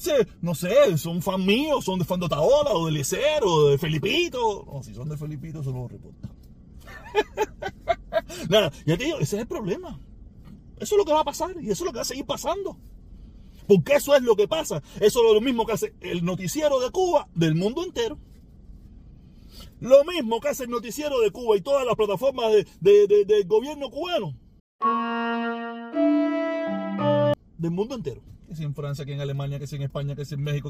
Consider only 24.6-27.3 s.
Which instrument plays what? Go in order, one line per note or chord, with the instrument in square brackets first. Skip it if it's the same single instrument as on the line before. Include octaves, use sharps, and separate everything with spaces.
[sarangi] A#3 [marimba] C#6
[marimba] D4 E5 [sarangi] E4
[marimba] G3
[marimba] B2 [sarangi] D4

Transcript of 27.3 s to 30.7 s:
del mundo entero. Que si en Francia, que en Alemania, que si en España, que si en México,